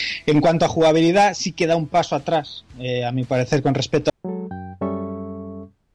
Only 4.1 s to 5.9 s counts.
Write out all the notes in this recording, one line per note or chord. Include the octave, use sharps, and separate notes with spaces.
F#3 G#3 A4
F#2 G5
F#2 G3 C#4 A4 E5 C#6